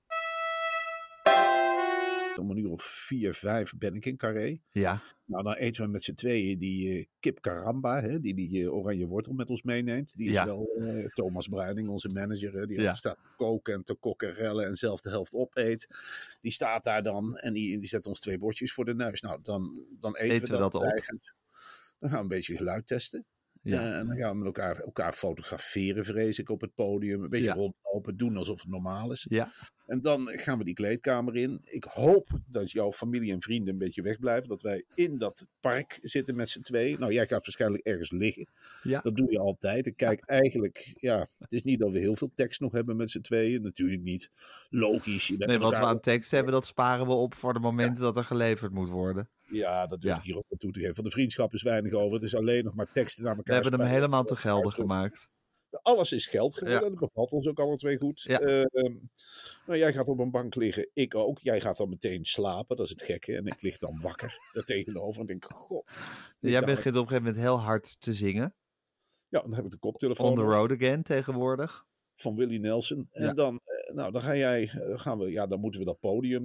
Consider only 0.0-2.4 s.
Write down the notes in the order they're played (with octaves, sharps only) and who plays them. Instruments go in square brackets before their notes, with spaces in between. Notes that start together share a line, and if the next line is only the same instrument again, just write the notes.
[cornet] E5
[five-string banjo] F4 G4 E5 [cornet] C5
[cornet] F#4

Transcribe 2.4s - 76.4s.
Om een uur of vier, vijf ben ik in Carré. Ja, Nou, dan eten we met z'n tweeën die eh, kip caramba, hè, die die eh, oranje wortel met ons meeneemt. Die is Ja. wel eh, Thomas Bruining, onze manager, hè, die Ja. staat te koken en te kokkerellen en zelf de helft opeet. Die staat daar dan en die, die zet ons twee bordjes voor de neus. Nou, dan, dan eten, Eten we dat op? tijgend. Dan gaan we een beetje geluid testen. ja. Eh, en dan gaan we met elkaar, elkaar fotograferen, vrees ik, op het podium. Een beetje Ja. rondlopen, doen alsof het normaal is. ja. En dan gaan we die kleedkamer in. Ik hoop dat jouw familie en vrienden een beetje wegblijven. Dat wij in dat park zitten met z'n tweeën. Nou, jij gaat waarschijnlijk ergens liggen. Ja. Dat doe je altijd. Ik kijk eigenlijk, ja, het is niet dat we heel veel tekst nog hebben met z'n tweeën. Natuurlijk niet. Logisch. Nee, wat we aan tekst hebben, dat sparen we op voor de momenten dat er geleverd moet worden. Ja, dat durf Ja. ik hier ook naartoe te geven. Van de vriendschap is weinig over. Het is alleen nog maar teksten naar elkaar. We hebben hem helemaal te gelden gemaakt. Alles is geld geworden. Ja. Dat bevalt ons ook alle twee goed. Ja. Nou, jij gaat op een bank liggen. Ik ook. Jij gaat dan meteen slapen. Dat is het gekke. En ik lig dan wakker daar tegenover. En denk, god. Jij begint op een gegeven moment heel hard te zingen. Ja, dan heb ik de koptelefoon On the road again tegenwoordig. van Willie Nelson. En Ja. dan, eh, nou, dan ga jij, eh, gaan we, ja, dan moeten we dat podium.